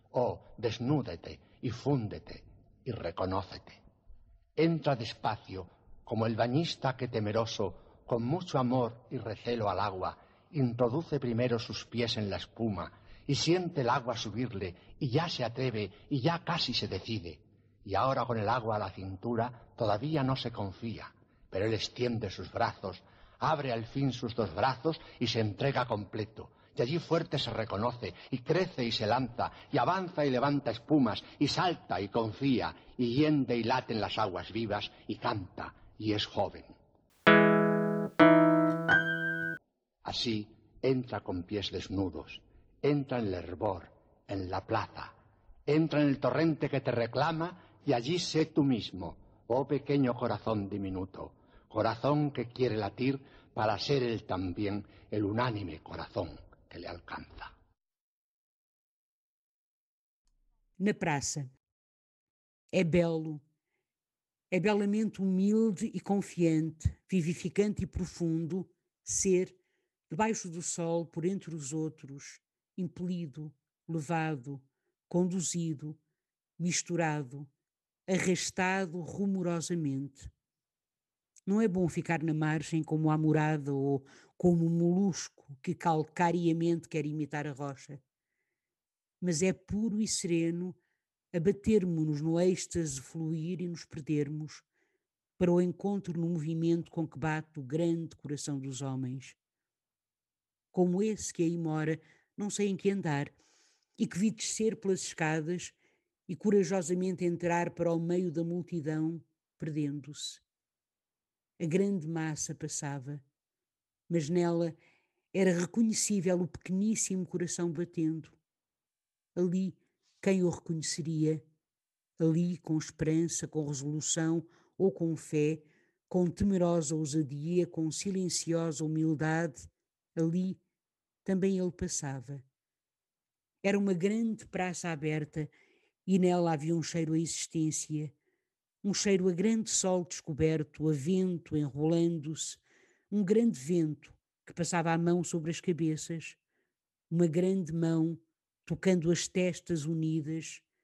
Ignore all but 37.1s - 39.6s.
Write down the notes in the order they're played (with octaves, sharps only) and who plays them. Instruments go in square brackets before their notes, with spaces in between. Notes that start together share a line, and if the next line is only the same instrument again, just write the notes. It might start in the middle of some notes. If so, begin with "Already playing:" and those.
[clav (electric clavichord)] E3 G#3
[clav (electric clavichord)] E3 [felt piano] D#4 E5
[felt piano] F#6 G6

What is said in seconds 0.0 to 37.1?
Oh, desnúdete y fúndete y reconócete. Entra despacio, como el bañista que temeroso, con mucho amor y recelo al agua, introduce primero sus pies en la espuma y siente el agua subirle y ya se atreve y ya casi se decide. Y ahora con el agua a la cintura todavía no se confía, pero él extiende sus brazos, abre al fin sus dos brazos y se entrega completo, y allí fuerte se reconoce, y crece y se lanza, y avanza y levanta espumas, y salta y confía, y hiende y late en las aguas vivas, y canta, y es joven.